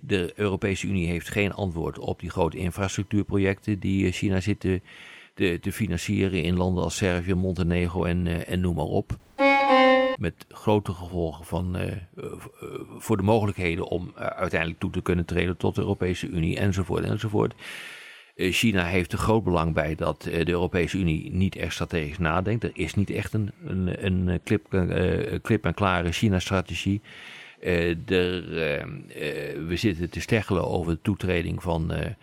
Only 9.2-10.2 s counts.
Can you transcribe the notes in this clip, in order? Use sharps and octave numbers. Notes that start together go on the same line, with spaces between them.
C#4
C4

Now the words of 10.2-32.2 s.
Met grote gevolgen van, uh, uh, voor de mogelijkheden om uiteindelijk toe te kunnen treden tot de Europese Unie enzovoort enzovoort. China heeft er groot belang bij dat de Europese Unie niet echt strategisch nadenkt. Er is niet echt een, een, een clip, clip en klare China-strategie. Er, uh, uh, we zitten te steggelen over de toetreding van,